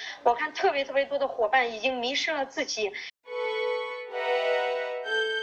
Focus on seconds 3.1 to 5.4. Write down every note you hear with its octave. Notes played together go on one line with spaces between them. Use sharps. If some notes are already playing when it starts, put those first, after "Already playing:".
A4 B4 C#6
G4 B4 D#5 E5 F#5 A#5
A4 G6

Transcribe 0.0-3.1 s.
我看特别特别多的伙伴已经迷失了自己，